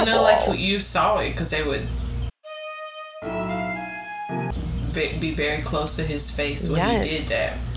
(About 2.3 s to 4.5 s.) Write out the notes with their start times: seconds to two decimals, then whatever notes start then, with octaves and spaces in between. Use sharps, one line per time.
2.44 D#5
3.22 B1 A2 F#3 E5
3.48 F5
3.75 G#5
4.29 C3 F3 A#3